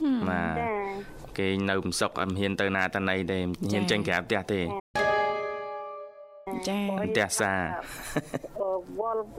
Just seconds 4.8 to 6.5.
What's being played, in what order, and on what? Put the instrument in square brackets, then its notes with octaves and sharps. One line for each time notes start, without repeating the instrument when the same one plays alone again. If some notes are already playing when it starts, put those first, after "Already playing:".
[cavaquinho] G#4 D#5 G#5 [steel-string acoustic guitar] D5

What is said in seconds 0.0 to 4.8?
បាទគេនៅមិនសុកអត់ហ៊ានទៅណាតណៃទេហ៊ានចេញក្រៅផ្ទះទេ